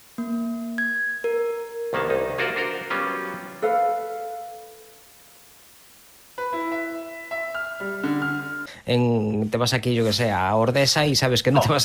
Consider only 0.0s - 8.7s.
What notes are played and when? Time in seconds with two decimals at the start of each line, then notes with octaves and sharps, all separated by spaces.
0.18 A#3
0.78 G#6
1.24 A#4
1.93 C2 D#3 A#3 B3 A5
2.10 C2 D#4
2.38 A#3 F4 F#4 A#4 C5 D5
2.56 D4 F#4 A#4 C5
2.90 F#3 G3 B3 C#4 F4
3.62 A4 B4 F5
6.38 B4
6.53 E4
6.72 E5
7.31 E5
7.54 F6
7.80 G3
8.03 D3
8.22 F6